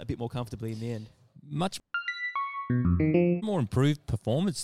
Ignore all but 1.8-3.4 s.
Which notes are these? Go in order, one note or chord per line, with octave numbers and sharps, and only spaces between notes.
F6
B6
C#6
B2
F2
D#3
F3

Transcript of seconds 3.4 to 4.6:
more improved performance